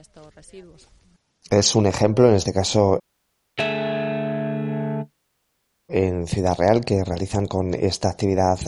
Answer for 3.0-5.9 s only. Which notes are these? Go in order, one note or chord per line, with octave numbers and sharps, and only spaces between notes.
D3 A3 G#4 E5